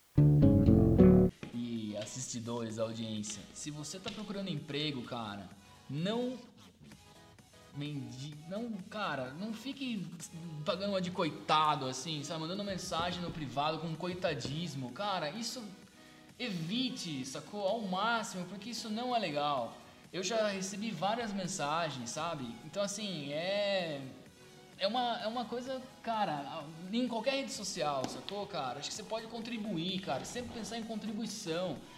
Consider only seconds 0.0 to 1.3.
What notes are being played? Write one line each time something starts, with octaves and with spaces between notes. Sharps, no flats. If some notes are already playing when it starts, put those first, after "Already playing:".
D2 D3
F#1 G#2 C#4
F1 A2
D1 E2 F#3 B3